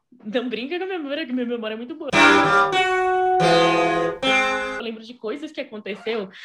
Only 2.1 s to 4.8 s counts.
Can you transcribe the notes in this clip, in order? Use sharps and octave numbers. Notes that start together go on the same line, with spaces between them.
F#2 G3 E4
D#2 G3
F#4
E3 F3 G#3
G#3 C4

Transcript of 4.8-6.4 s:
Eu lembro de coisas que aconteceu.